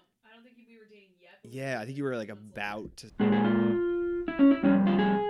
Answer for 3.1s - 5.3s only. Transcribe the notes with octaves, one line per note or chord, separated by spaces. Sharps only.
A#2 G#3 G#4
G#4
F4
E4
C#4
E4
F2 C3 G3 C#4
F4
G#4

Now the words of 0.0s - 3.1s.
I don't think we were dating yet. we Yeah, I think you were like months later. about to